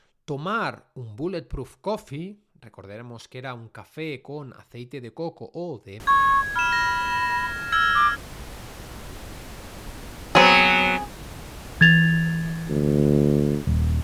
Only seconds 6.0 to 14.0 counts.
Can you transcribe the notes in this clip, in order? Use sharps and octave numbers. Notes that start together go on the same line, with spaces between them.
C#6 G#6
B5 F6 E7
A#6
E6 F6 G#6
D6
F#3 B3 C4 G#4
E3 G#6 A6 F7
D2
D#1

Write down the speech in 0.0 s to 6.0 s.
tomar un bulletproof coffee, recordaremos que era un café con aceite de coco o de